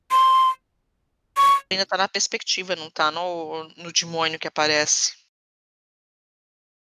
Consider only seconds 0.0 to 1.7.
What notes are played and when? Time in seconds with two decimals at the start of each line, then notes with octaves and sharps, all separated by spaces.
0.11 C6
1.37 C#6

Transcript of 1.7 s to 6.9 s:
ainda tá na perspectiva, não tá no, no demônio que aparece.